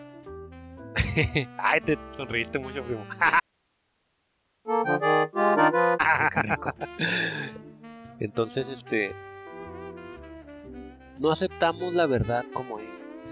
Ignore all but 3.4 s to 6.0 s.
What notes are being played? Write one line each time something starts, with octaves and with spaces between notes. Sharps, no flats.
A#3 A4
D3 F3 G5
D#3 G#4 D5
G#3 F4 G4
D#3 D4 D#4 F4 A#4 D5
F3 F4 B4